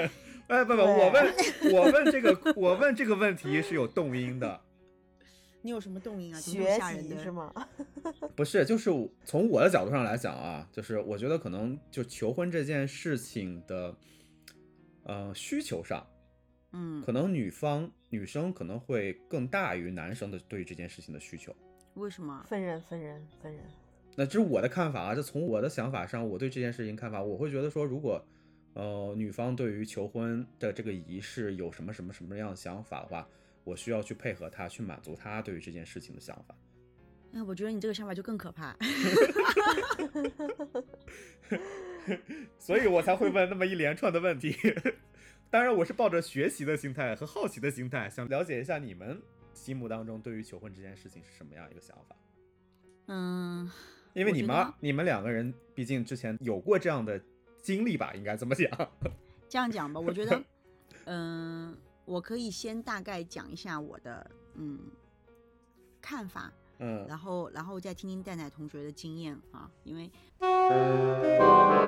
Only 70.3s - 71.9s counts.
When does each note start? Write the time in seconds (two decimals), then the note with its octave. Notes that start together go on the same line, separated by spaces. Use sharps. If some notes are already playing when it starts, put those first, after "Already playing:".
70.42 F#4
70.70 C3
71.23 D#4
71.39 E2 G3 F#4 C5
71.68 D3 G#3 A3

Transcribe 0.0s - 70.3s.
哎，不不，我问，我问这个，我问这个问题是有动因的。你有什么动因啊？学习是吗？不是，就是从我的角度上来讲啊，就是我觉得可能就求婚这件事情的，呃，需求上，嗯，可能女方女生可能会更大于男生的对于这件事情的需求。为什么？分人，分人，分人。那这是我的看法啊，就从我的想法上，我对这件事情看法，我会觉得说，如果，呃，女方对于求婚的这个仪式有什么什么什么样的想法的话，我需要去配合她，去满足她对于这件事情的想法。那我觉得你这个想法就更可怕。所以我才会问那么一连串的问题。当然，我是抱着学习的心态和好奇的心态，想了解一下你们心目当中对于求婚这件事情是什么样一个想法。嗯，因为你们你们两个人毕竟之前有过这样的经历吧，应该怎么讲。这样讲吧，我觉得，嗯、我可以先大概讲一下我的嗯看法，嗯然后然后再听听蛋蛋同学的经验啊，因为